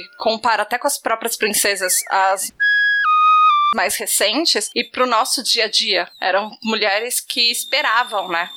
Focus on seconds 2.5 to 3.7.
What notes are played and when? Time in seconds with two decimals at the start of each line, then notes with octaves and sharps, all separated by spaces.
2.60 G#6
3.05 D#6
3.50 D6